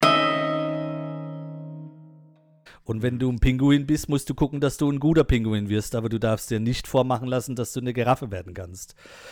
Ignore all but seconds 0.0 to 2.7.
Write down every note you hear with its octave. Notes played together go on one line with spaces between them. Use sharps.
D#3 C4 C#4 D#5 E5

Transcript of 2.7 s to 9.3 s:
Und wenn du ein Pinguin bist, musst du gucken, dass du ein guter Pinguin wirst, aber du darfst dir nicht vormachen lassen, dass du eine Giraffe werden kannst.